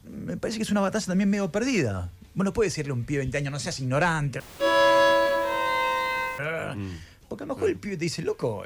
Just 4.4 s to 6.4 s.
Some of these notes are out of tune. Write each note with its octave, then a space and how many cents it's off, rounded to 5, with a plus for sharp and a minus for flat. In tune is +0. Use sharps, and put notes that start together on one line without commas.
E4 +0 C#5 +15
C5 -25 A#5 +0